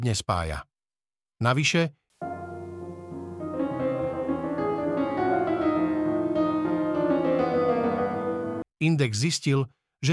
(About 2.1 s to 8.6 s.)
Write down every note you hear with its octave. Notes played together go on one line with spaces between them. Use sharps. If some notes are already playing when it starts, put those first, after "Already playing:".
F#2 F4
F#2
F3
F#2
E3 D#4
C4
C#4
C3
C4
E2 C4
C4
E3 C#4
D4
A2 G#4
D4
F3
C#4
A2 F#4
F4
A2 E4
D#4
F3
A2
F3 D#4
F3
E3 D4
C#4
E3 C4
B3
G2 B3
A#3
G2 B3
B3
A2
A2